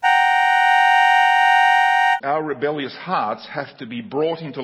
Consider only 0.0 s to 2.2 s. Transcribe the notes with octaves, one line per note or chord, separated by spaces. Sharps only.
F#5 G5 A#5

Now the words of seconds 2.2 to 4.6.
our rebellious hearts have to be brought into